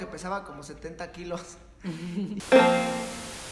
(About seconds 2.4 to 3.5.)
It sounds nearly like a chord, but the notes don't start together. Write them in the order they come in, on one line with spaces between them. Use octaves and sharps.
C4 A#3 F3